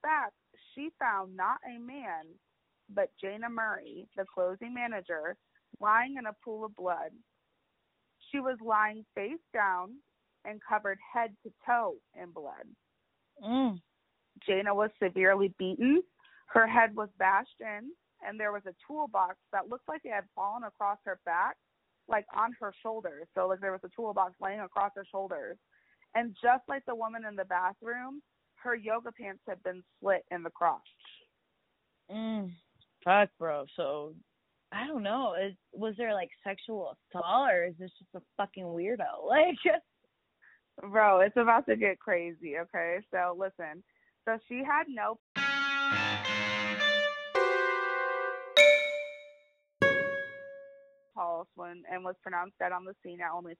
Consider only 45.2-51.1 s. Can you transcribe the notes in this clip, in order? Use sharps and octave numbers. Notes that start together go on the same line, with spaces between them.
C#4
G#2 A5
G#3 C5
D5
F#4 G4 B4 C5 C7
D5 C#7 D7
C#5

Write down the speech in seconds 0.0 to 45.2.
back, she found not a man, but Jayna Murray, the closing manager, lying in a pool of blood. She was lying face down and covered head to toe in blood. Mm. Jayna was severely beaten. Her head was bashed in, and there was a toolbox that looked like it had fallen across her back, like on her shoulders. So, like, there was a toolbox laying across her shoulders. And just like the woman in the bathroom, her yoga pants had been slit in the crotch. Mm. Fuck, bro. So I don't know. Is was there like sexual assault or is this just a fucking weirdo? Like Bro, it's about to get crazy, okay? So listen. So she had no